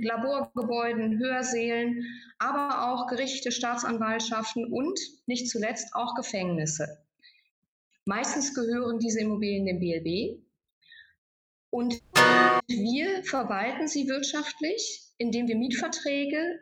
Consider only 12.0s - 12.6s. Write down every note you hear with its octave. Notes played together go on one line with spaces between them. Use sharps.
F3 B3 D#4 F#4 A#4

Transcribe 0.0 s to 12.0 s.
Laborgebäuden, Hörsälen, aber auch Gerichte, Staatsanwaltschaften und nicht zuletzt auch Gefängnisse. Meistens gehören diese Immobilien dem BLB und